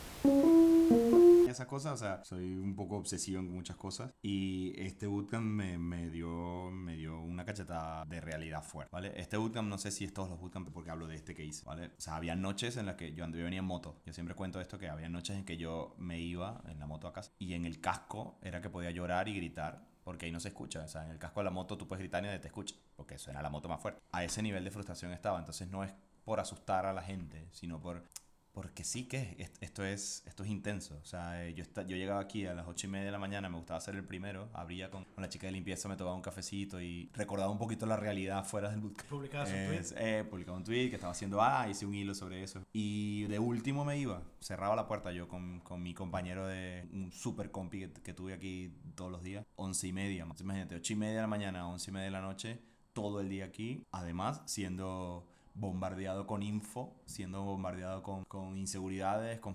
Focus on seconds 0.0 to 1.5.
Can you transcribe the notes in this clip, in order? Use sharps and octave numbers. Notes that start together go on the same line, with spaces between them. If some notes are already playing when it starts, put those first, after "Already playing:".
C#4
E4
A#3
F4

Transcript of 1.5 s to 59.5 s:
esas cosas. O sea, soy un poco obsesivo en muchas cosas. Y este bootcamp me, me, dio, me dio una cachetada de realidad fuerte, ¿vale? Este bootcamp, no sé si es todos los bootcamps porque hablo de este que hice, ¿vale? O sea, había noches en las que yo, yo venía en moto. Yo siempre cuento esto, que había noches en que yo me iba en la moto a casa y en el casco era que podía llorar y gritar porque ahí no se escucha. O sea, en el casco de la moto tú puedes gritar y nadie te escucha, porque suena la moto más fuerte. A ese nivel de frustración estaba. Entonces no es por asustar a la gente, sino por porque sí que esto es, esto es intenso. O sea, eh, yo, yo llegaba aquí a las 8 y media de la mañana, me gustaba ser el primero, abría con, con la chica de limpieza, me tomaba un cafecito y recordaba un poquito la realidad fuera del bootcamp. ¿Publicabas un tweet? Eh, publicaba un tweet que estaba haciendo, ah, hice un hilo sobre eso. Y de último me iba, cerraba la puerta yo con, con mi compañero de un super compi que, que, tuve aquí todos los días, 11 y media. Imagínate, 8 y media de la mañana, 11 y media de la noche, todo el día aquí, además siendo bombardeado con info, siendo bombardeado con, con, inseguridades, con